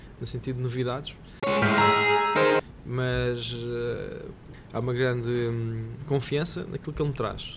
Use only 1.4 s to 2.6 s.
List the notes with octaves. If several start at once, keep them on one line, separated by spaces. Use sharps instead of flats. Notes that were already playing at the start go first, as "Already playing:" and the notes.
G#3 C#5
A2 G#3 F6 G6 B6
G#4 A#5 E6
D#4 G#4 A#4 C5 F6